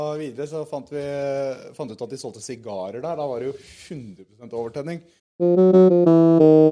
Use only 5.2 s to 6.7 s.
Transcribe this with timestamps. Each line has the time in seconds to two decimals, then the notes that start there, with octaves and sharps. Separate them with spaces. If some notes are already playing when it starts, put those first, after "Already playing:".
5.40 F3
5.57 F#3
5.73 F#3
5.90 F3
6.06 E3
6.40 D#3